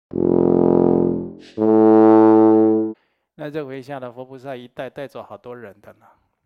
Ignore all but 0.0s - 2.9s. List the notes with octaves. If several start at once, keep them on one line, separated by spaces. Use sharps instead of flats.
F1
A2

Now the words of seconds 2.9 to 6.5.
那这回向的佛菩萨一带带走好多人的呢。